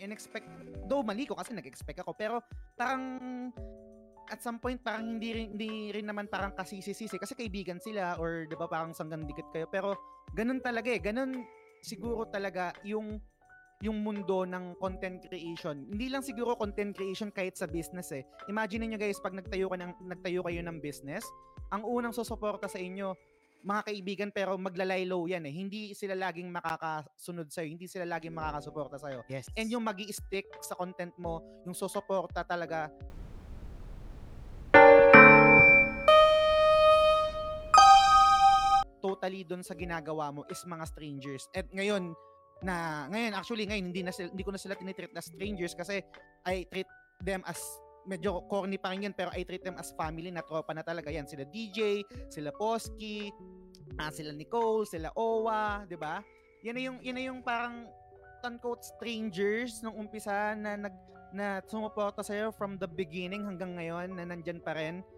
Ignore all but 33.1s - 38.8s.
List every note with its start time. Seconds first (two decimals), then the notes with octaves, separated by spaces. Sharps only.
34.74 D4 A#4 C#5 G5 A5
35.14 D3 A3 C4 D7
36.08 D#5
37.74 G5 D#6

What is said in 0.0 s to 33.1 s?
In-expect, though mali ko kasi nag-expect ako. Pero parang at some point parang hindi rin, hindi rin naman parang kasisi-sisi kasi kaibigan sila or 'di ba parang sanggang dikit kayo pero ganun talaga eh ganun siguro talaga yung yung mundo ng content creation. Hindi lang siguro content creation kahit sa business eh. Imagine niyo guys pag nagtayo ka ng nagtayo kayo ng business, ang unang susuporta sa inyo mga kaibigan pero maglalay low yan eh. Hindi sila laging makakasunod sa'yo. Hindi sila laging makakasuporta sa'yo. Yes. And yung magi stick sa content mo, yung susuporta talaga